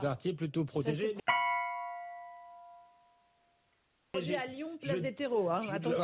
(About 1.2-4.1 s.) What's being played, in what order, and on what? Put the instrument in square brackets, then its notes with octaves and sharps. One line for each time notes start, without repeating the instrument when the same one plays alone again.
[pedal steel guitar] F5 B5 C#6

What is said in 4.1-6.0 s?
C'est à Lyon, place des terreaux, hein, attention.